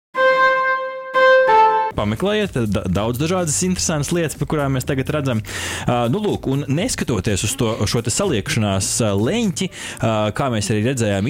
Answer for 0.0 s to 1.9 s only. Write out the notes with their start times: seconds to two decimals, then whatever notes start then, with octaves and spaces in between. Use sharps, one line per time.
0.16 C5
1.14 C5
1.47 A4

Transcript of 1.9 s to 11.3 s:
Pameklējiet daudz dažādas interesantas lietas, par kurām mēs tagad redzam. Uh, nu, lūk, un neskatoties uz to, šo saliekšanās leņķi, uh, kā mēs arī redzējām,